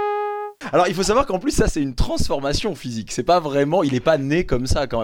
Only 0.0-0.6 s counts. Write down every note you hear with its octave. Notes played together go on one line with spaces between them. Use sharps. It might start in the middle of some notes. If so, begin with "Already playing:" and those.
Already playing: G#4